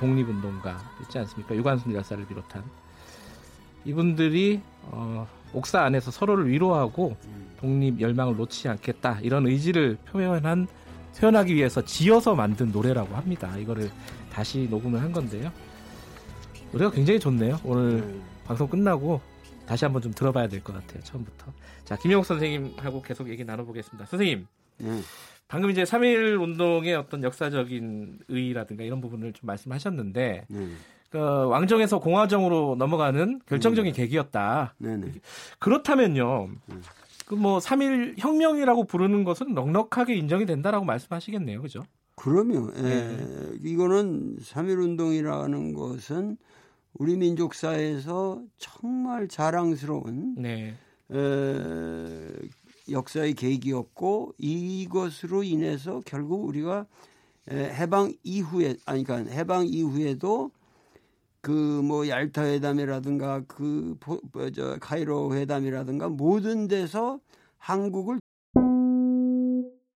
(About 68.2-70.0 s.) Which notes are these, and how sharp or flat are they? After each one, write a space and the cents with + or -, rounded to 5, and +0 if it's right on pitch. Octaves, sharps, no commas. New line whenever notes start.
B3 +35